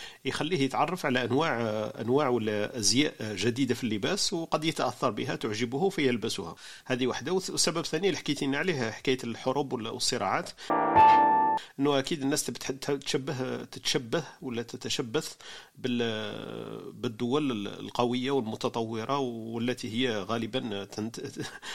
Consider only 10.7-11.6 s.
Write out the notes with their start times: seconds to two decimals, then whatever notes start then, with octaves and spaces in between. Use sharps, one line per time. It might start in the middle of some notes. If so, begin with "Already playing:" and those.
Already playing: A2 E3 A#3 D4 G4
10.96 A5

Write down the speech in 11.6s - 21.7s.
إنه أكيد الناس تبي تشبه تتشبه ولا تتشبث بال بالدول القوية والمتطورة والتي هي غالبا تنت